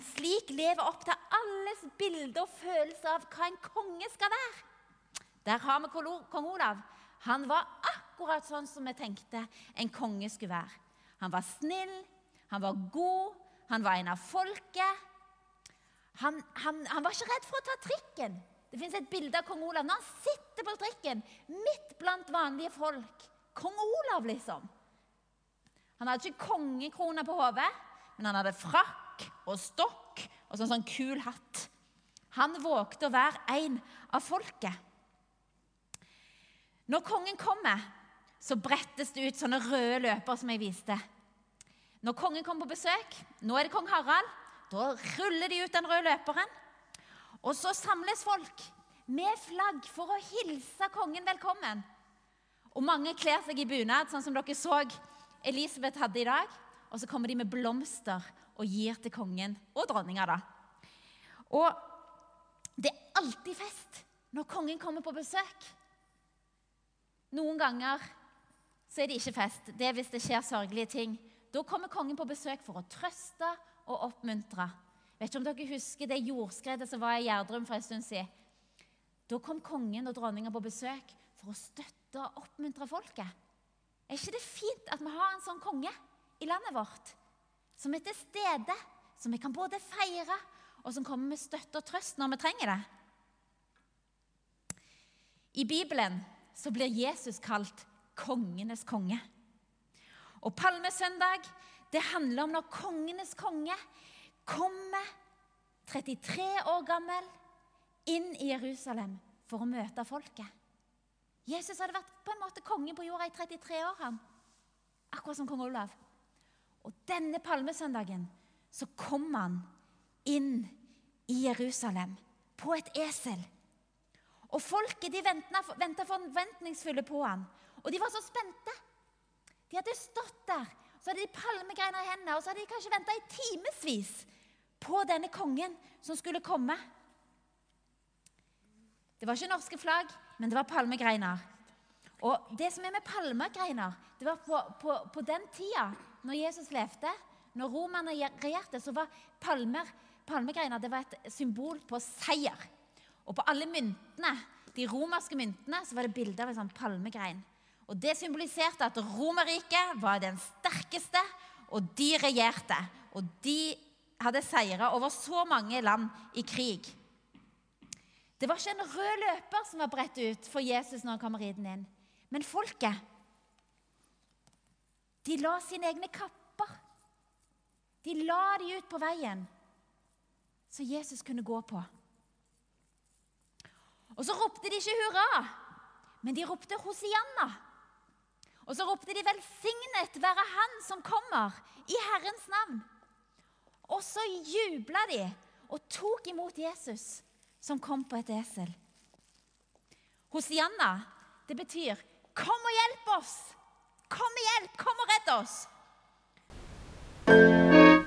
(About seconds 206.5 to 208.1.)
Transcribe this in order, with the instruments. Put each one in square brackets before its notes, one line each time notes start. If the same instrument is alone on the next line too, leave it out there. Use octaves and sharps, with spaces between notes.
[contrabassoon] F2 [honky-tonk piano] A3 G6
[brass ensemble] D#4 C#5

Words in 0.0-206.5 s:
slik lever opp til alles bilde og følelse av hva en konge skal være. Der har vi kong Olav. Han var akkurat sånn som vi tenkte en konge skulle være. Han var snill, han var god, han var en av folket. Han, han, han var ikke redd for å ta trikken. Det fins et bilde av kong Olav når han sitter på trikken midt blant vanlige folk. Kong Olav, liksom. Han hadde ikke kongekrone på hodet, men han hadde frakk og stokk og sånn, sånn kul hatt. Han vågte å være en av folket. Når kongen kommer, så brettes det ut sånne røde løper som jeg viste. Når kongen kommer på besøk, nå er det kong Harald, da ruller de ut den røde løperen. Og så samles folk med flagg for å hilse kongen velkommen. Og mange kler seg i bunad, sånn som dere så Elisabeth hadde i dag. Og så kommer de med blomster og gir til kongen og dronninga, da. Og det er alltid fest når kongen kommer på besøk. Noen ganger så er det ikke fest. Det er hvis det skjer sørgelige ting. Da kommer kongen på besøk for å trøste og oppmuntre. Vet ikke om dere husker det jordskredet som var i Gjerdrum for en stund siden. Da kom kongen og dronninga på besøk for å støtte og oppmuntre folket. Er ikke det fint at vi har en sånn konge i landet vårt? Som er til stede, som vi kan både feire, og som kommer med støtte og trøst når vi trenger det. I Bibelen så blir Jesus kalt kongenes konge. Og palmesøndag det handler om når kongenes konge kommer 33 år gammel inn i Jerusalem for å møte folket. Jesus hadde vært på en måte konge på jorda i 33 år, han. akkurat som kong Olav. Og denne palmesøndagen så kom han inn i Jerusalem på et esel. Og folket de venta forventningsfulle på han. Og de var så spente. De hadde stått der, så hadde de palmegreiner i hendene, og så hadde de kanskje venta i timevis på denne kongen som skulle komme. Det var ikke norske flagg, men det var palmegreiner. Og det som er med palmegreiner det var på, på, på den tida, når Jesus levde, når romerne regjerte, så var palmer, palmegreiner det var et symbol på seier. Og på alle myntene, de romerske myntene så var det bilde av en sånn palmegrein. Og Det symboliserte at Romerriket var den sterkeste, og de regjerte. Og de hadde seira over så mange land i krig. Det var ikke en rød løper som var bredt ut for Jesus når han kom ridende inn. Men folket de la sine egne kapper. De la de ut på veien, så Jesus kunne gå på. Og så ropte de ikke hurra, men de ropte Hosianna. Og så ropte de 'Velsignet være Han som kommer, i Herrens navn'. Og så jubla de og tok imot Jesus, som kom på et esel. Hosianna, det betyr 'Kom og hjelp oss'. Kom og hjelp, kom og redd oss.